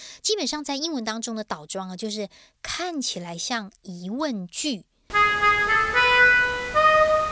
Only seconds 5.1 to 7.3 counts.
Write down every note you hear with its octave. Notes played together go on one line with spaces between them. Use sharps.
G#4
G#4
A4
B4
D#5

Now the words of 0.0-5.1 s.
基本上在英文当中的倒装啊，就是看起来像疑问句。